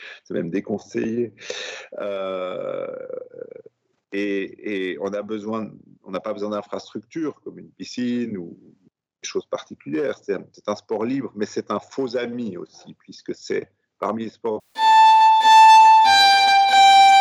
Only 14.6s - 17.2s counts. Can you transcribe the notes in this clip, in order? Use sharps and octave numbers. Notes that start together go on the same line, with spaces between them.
A5
A5
G5
G5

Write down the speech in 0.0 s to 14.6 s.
c'est même déconseillé. Euh, et, et, on a besoin, on n'a pas besoin d'infrastructures comme une piscine ou des choses particulières. C'est un, sport libre, mais c'est un faux ami aussi, puisque c'est parmi les sports